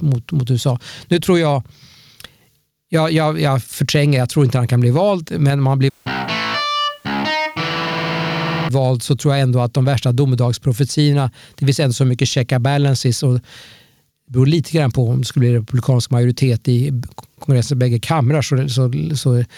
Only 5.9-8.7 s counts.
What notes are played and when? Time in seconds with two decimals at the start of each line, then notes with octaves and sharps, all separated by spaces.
6.07 C2
6.28 E3 A3
6.54 D5
7.06 C#2
7.25 D#4
7.57 D3 E3